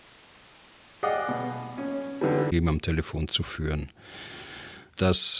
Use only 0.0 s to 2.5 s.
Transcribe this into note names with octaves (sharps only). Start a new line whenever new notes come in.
G4 G#4 D5 D#5 F5 F#5
B2
C#4
D3 E3 G3